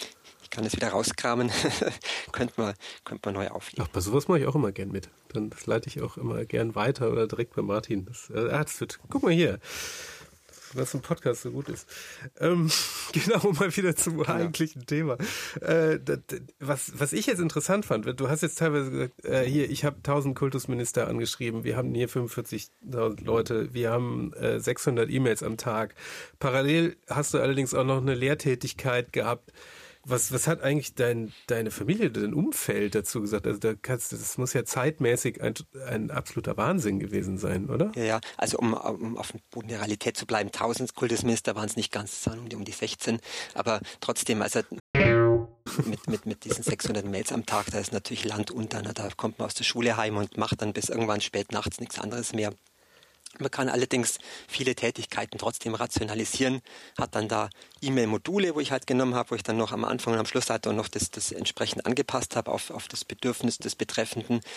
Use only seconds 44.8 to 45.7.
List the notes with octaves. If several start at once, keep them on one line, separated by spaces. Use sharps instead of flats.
C#3
G3
A#2